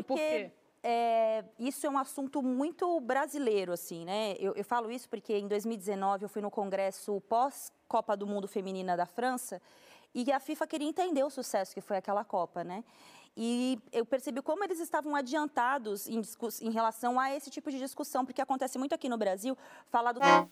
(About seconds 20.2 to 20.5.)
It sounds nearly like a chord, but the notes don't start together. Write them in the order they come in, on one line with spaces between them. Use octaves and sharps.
C#4 F3 D#4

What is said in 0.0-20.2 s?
por quê? É, isso é um assunto muito brasileiro, assim, né? Eu, eu, falo isso porque em 2019 eu fui no congresso pós-Copa do Mundo Feminina da França e a FIFA queria entender o sucesso que foi aquela Copa, né? E eu percebi como eles estavam adiantados em, em relação a esse tipo de discussão, porque acontece muito aqui no Brasil falar do